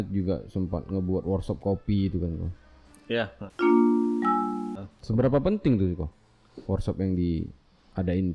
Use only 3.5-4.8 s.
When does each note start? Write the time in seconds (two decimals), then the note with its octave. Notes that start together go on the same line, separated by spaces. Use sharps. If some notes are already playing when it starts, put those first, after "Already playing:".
3.59 A#3 D4 F4
4.22 G3 G#5 E6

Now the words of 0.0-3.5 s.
juga sempat ngebuat workshop kopi itu kan kok. Iya.